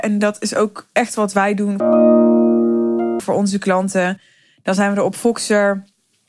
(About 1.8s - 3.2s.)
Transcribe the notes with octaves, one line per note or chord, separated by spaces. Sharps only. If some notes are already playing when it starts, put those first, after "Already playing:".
Already playing: A#2 A#3 D#4
D#5
F5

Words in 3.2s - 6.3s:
voor onze klanten. Dan zijn we er op Foxer.